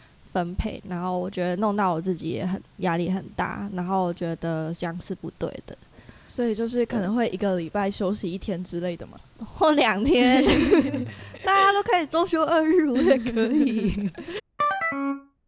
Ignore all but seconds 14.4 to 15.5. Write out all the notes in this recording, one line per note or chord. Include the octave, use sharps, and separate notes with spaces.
D5
G5
E5
C#4